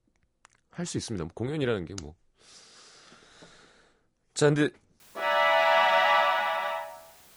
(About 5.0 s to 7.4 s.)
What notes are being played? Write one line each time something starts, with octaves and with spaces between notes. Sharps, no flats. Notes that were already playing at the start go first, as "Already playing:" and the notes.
D5 E5 F#5 G#5 A#5 B5